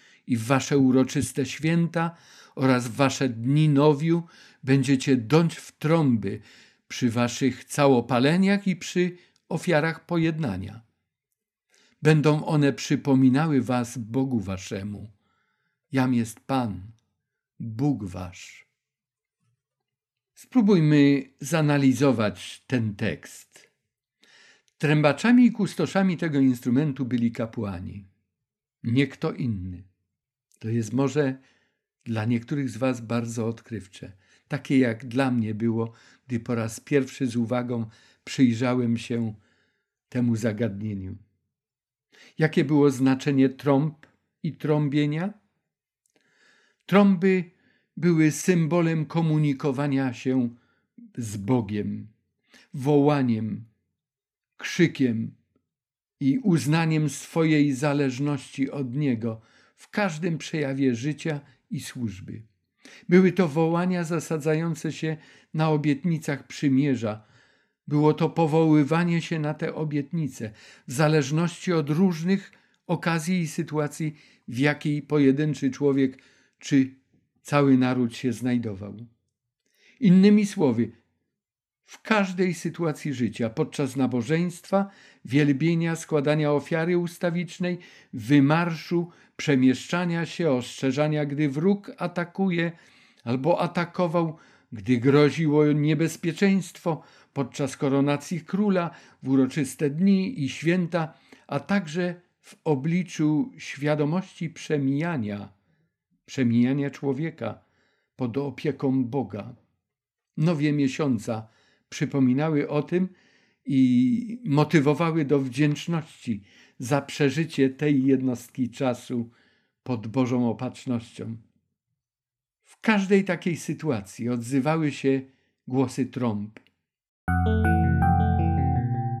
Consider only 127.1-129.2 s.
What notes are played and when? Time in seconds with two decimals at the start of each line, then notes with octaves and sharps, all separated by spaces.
127.28 F2 F#5
127.46 A3
127.64 E3 F#5
127.84 C3
128.02 F2 G5
128.20 A3
128.39 E3
128.58 C3
128.76 A#2
128.94 A#2